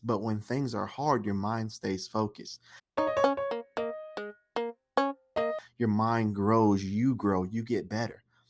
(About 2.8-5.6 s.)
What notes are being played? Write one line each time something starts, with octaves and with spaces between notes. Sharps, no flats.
D#4 C#5
D#5
C#5
C#4
C#5
A#3
A#3 D#5
G#3
A#3
C#4
A#3 D#5